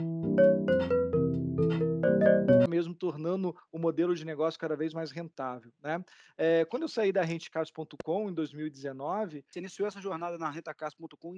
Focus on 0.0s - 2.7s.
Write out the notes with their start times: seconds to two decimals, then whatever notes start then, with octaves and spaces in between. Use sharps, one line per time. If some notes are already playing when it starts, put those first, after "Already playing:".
Already playing: E3
0.23 G3 A#3 D4
0.38 C#5
0.68 F2 C5
0.90 B4
1.13 C3 E3 A#4
1.58 E3 A4
1.81 A#4
2.03 G3 A#3 C5 D5
2.21 D#5
2.26 C5 D5
2.48 B2 C#5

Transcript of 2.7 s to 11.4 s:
mesmo tornando o modelo de negócio cada vez mais rentável, né? É, quando eu saí da rentecars.com em 2019, você iniciou essa jornada na rentacars.com em